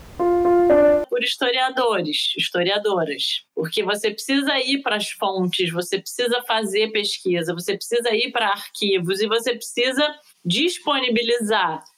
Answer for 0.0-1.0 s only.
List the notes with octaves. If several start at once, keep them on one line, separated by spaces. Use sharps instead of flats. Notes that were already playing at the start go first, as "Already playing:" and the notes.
F4
F4
D4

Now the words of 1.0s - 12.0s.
por historiadores, historiadoras. Porque você precisa ir para as fontes, você precisa fazer pesquisa, você precisa ir para arquivos e você precisa disponibilizar